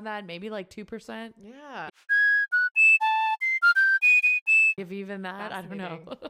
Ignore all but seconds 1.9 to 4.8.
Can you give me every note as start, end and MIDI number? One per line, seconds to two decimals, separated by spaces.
2.10 2.44 92
2.52 2.67 90
2.76 2.96 100
3.01 3.34 81
3.41 3.57 96
3.62 3.71 89
3.76 3.96 91
4.02 4.19 99
4.23 4.38 99
4.47 4.70 100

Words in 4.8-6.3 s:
If even that, I don't know.